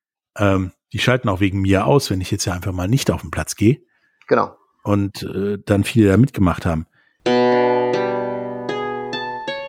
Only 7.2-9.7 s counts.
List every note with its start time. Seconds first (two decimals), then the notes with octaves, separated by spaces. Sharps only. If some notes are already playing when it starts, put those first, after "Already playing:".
7.26 B2
7.52 D4
7.93 G3
8.69 G#4
9.13 A5
9.48 C#5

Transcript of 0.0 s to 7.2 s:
Ähm, die schalten auch wegen mir aus, wenn ich jetzt ja einfach mal nicht auf den Platz gehe. Genau. Und äh, dann viele da mitgemacht haben.